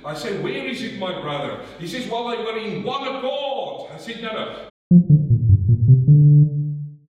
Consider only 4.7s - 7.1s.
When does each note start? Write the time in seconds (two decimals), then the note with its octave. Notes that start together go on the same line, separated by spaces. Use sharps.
4.91 F3
5.10 D3
5.30 A#2
5.49 G2
5.69 A#2
5.88 C3
6.08 D3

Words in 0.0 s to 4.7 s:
I said, where is it, my brother? He says, well, they were in one accord. I said, no, no.